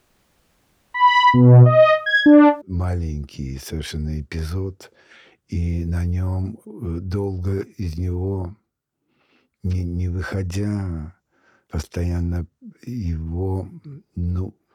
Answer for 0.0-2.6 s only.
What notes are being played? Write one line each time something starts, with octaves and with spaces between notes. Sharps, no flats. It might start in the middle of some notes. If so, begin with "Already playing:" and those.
B5
B2
D#5
G#6
D4